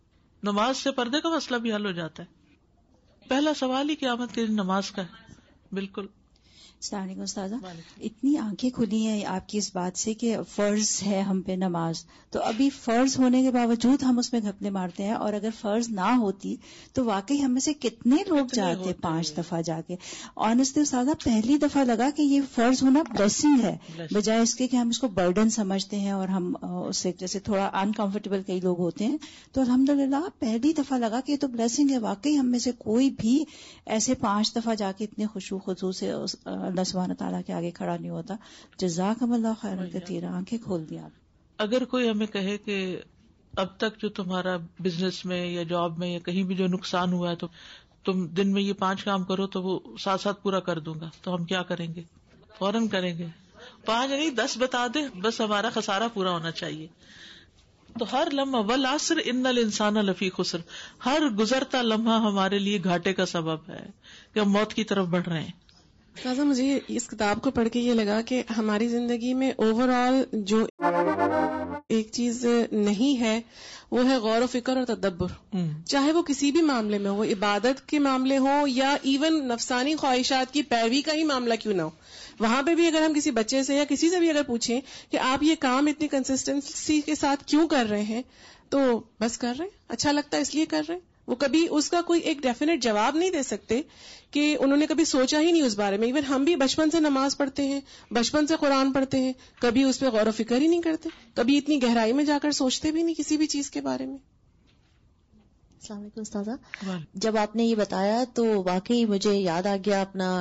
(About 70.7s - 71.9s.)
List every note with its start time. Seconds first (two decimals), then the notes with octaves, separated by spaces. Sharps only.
70.81 F3 D4 F4
70.93 D4 F4
71.05 G2 D#4 G4
71.17 D4 F4
71.29 F2 C4 D#4
71.53 F2
71.70 D4